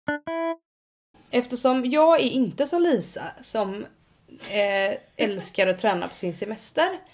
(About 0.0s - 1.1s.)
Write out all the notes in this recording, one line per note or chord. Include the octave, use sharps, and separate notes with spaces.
D4
E4